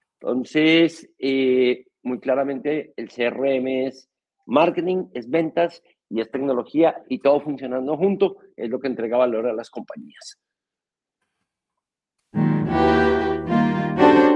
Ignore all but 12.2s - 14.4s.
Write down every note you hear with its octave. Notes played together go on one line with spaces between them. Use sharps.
A#2 D#3 F#3 G#3
D#2 E4 F#4 G4 B4
D#3 G3 A#3 F4
C#4 D4 F#4 G4 A4 C5